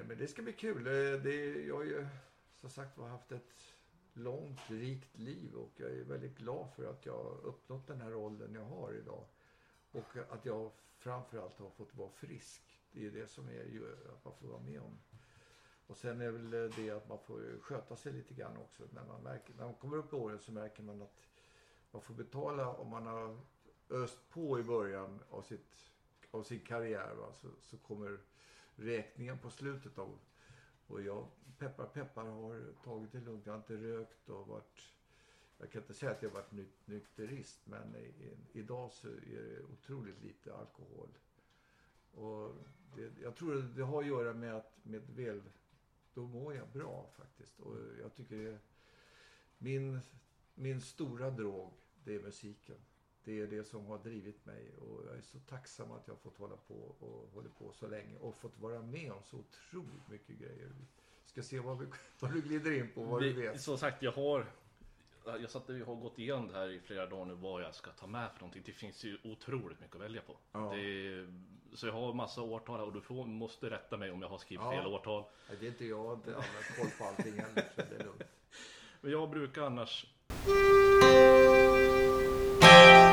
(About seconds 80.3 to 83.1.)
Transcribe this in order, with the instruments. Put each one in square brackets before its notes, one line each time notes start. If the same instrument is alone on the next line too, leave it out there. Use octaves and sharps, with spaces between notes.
[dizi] G4
[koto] C4
[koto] F3 D#5 G#5 [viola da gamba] G4 [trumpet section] E5 G5